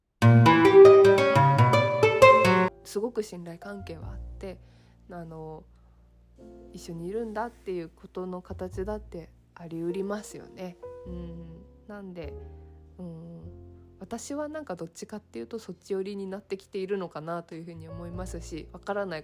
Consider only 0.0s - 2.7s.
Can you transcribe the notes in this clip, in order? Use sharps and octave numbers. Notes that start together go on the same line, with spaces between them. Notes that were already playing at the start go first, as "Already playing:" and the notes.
A#2
E3
G4
D#5
G3
C#4
C#3
B2
D5
A4
C5
F#3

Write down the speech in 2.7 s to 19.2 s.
すごく信頼関係はあってあの一緒にいるんだっていうことの形だってありうりますよね。うんなんでうん私はなんかどっちかっていうとそっち寄りになってきているのかなというふうに思いますしわからない。